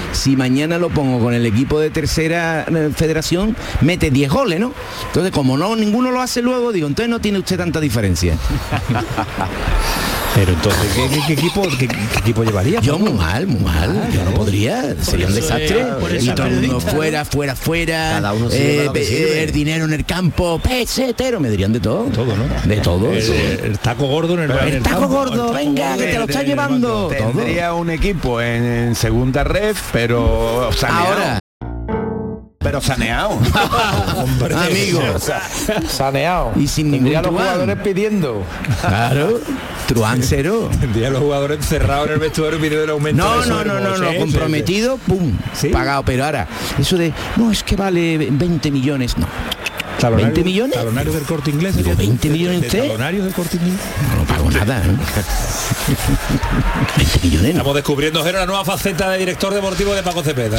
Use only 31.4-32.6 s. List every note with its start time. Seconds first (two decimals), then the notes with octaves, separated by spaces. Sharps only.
31.61 A#1
31.89 C2 F#2 A3